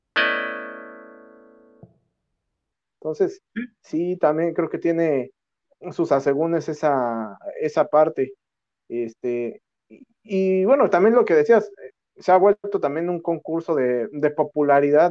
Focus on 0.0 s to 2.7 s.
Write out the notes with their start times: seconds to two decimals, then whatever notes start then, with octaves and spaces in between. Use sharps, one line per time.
0.16 A3 B3 C#4 E4 D5 D#5